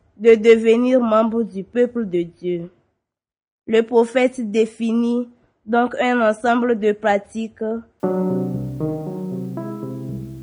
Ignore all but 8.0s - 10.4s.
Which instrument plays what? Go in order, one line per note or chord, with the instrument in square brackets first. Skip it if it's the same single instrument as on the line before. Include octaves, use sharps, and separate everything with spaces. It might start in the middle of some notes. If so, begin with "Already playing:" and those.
[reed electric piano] F#3 D4
C3
C2
D#3
F#3
C3
G#3 E4
C3
C2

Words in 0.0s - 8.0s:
de devenir membres du peuple de Dieu. Le prophète définit donc un ensemble de pratiques